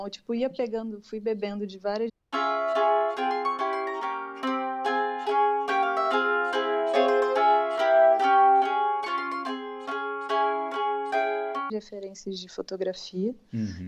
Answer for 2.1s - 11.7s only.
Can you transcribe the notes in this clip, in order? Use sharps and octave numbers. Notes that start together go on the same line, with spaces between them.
C#4 F4 G#4 E5
C#4 F4 G#4
C4 F4 G#4 G5
C6
C#6
C#4 E4 G4 C6
C6
A#5
A#3 C#4 G4
C4 G4
C4 F4 G#4 G#5
C#4 E4 G#4
A#3 C#4 G4 G5
F5
E5
C4 F4 G#4 F5
C4 E4 G#4
C4 F4 G#4 C#5
C5
C5
C#4 F4 G#4 E5
A#3 E4 G4
C#4 E4 G4 G5
C#4 E4 G#4
C#4 F4 G#4 C#6
C6
C6
C4 F4 G#4 C6
C#4 F4 G#4
C#4 E4 G#4 G#5
C#4 E4 G#4
C#4 E4 G#4 G5
C#4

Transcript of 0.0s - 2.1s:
eu tipo, ia pegando, fui bebendo de várias